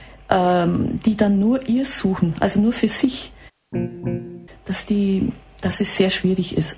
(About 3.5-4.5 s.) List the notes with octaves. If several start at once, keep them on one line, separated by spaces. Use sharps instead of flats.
C2 A#2 F3
C2 A#2 F3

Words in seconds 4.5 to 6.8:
dass die dass es sehr schwierig ist.